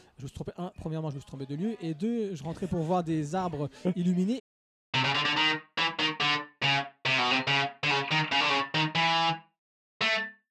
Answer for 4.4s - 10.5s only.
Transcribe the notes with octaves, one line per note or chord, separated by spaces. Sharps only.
C3
C#3
D3
D3
D#3
E3
D#3
D3
C#3
C3
B2
C3
C#3
D3
C#3
D#3
C#3
D3
C#3
D#3
E3
A3